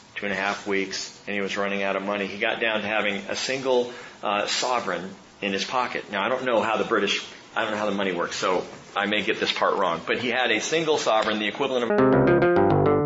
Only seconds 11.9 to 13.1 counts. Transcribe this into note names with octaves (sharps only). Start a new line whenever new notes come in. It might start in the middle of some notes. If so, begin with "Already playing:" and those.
Already playing: G#3
C3
C#2
F3
F3
G2
G1
D3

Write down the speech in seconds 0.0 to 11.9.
two and a half weeks, and he was running out of money. He got down to having a single uh, sovereign in his pocket. Now I don't know how the British, I don't know how the money works, so I may get this part wrong, but he had a single sovereign, the equivalent of